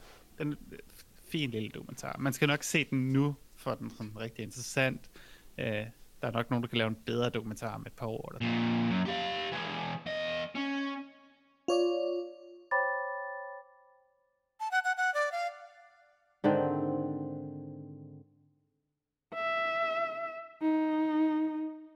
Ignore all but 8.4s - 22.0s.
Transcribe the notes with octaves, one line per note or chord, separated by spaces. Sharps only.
F2 A#2
F#2
G4 F5
E3 G#3
E2 D#5
C#4
F4 C#5 D5
C5 C#5 G5 B5 D6 A6
A5
F#5
F#5
F#5
D5
F5
G#2 D3 D#3 C4
E5
D#4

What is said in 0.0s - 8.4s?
den er fin lille dokumentar. Man skal nok se den nu, for den er rigtig interessant. Øh, der er nok nogen, der kan lave en bedre dokumentar om et par år, eller